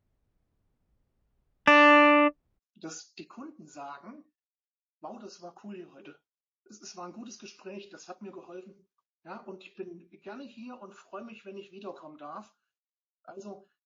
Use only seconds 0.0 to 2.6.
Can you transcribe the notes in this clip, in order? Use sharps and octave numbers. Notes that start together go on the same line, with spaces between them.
D4